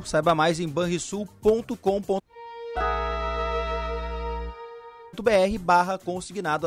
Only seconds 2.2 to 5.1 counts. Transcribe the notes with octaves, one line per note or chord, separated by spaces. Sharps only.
A#4
A#1 G#4 E5 F#5